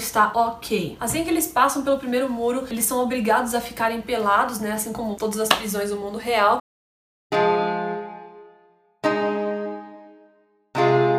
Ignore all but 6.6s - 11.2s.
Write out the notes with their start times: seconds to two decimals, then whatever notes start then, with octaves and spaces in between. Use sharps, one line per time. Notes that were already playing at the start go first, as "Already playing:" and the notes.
7.32 F3 G#3 F4 G#4
9.04 G#3 D#4 G#4
10.75 C3 G#3 F4 G#4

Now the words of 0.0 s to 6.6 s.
está ok. Assim que eles passam pelo primeiro muro, eles são obrigados a ficarem pelados, né, assim como todas as prisões do mundo real.